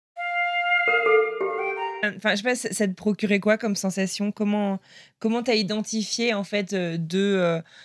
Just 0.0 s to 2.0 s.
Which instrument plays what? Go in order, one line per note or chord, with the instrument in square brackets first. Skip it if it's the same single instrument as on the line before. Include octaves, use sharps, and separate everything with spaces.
[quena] F5
[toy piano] A#4
A4
G4
[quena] F5
G5
A#5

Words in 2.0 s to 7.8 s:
enfin, je sais pas, ça te procurait quoi comme sensation? Comment comment t'as identifié en fait de